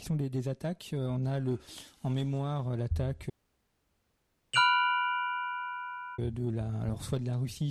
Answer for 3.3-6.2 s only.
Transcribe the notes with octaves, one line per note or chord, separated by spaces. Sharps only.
B5 F6 F#6 D7 F7 F#7